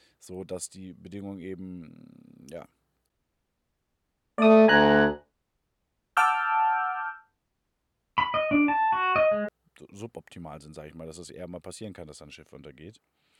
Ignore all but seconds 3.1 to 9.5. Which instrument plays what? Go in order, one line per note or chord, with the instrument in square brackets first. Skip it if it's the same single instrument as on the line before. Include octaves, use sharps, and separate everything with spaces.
[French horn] A3 [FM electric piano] D5 D#6
[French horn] D2 [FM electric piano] G#5 A#5 F#6
[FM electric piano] F#5 A5 D6 E6 F6 G6
[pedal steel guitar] B5
D#5
D4
A5
F#4
D#5
G#3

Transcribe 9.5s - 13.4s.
suboptimal sind, sage ich mal, dass es eher mal passieren kann, dass ein Schiff untergeht.